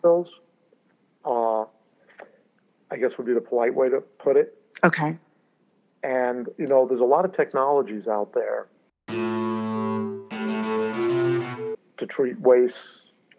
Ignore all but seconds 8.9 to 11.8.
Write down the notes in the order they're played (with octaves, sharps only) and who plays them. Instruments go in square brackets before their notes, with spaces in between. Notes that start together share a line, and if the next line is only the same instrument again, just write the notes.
[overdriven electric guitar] A2 [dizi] F4
[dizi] A4
G4
[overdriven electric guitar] A2 [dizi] A4
[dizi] G4
[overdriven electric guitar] A2
[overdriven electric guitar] A2 [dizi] A4
[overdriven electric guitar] A2
[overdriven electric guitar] B2 [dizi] F4
[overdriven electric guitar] C3
C3
B2
[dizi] A4